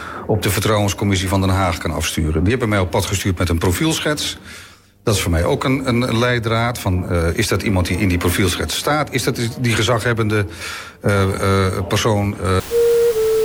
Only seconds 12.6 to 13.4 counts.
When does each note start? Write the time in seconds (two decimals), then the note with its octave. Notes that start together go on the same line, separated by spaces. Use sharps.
12.71 A#4
13.14 A4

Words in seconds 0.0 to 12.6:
op de Vertrouwenscommissie van Den Haag kan afsturen. Die hebben mij op pad gestuurd met een profielschets... Dat is voor mij ook een, een leidraad. Van, uh, is dat iemand die in die profielschets staat? Is dat die gezaghebbende uh, uh, persoon